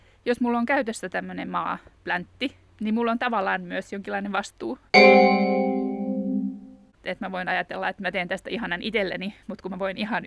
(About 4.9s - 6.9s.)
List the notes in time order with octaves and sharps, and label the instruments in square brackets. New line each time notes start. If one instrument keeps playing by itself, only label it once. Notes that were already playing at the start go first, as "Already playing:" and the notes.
[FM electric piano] G3 G#3 C4 [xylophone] F#5 G5 C7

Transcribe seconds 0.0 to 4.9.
jos mulla on käytössä tämmöinen maapläntti, niin mulla on tavallaan myös jonkinlainen vastuu.